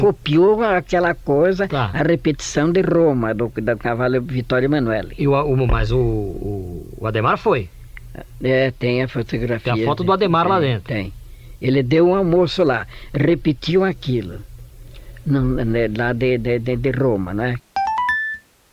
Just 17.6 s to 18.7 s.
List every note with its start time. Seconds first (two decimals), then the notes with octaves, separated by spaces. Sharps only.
17.76 G5
17.87 A5
17.98 B5
18.09 A6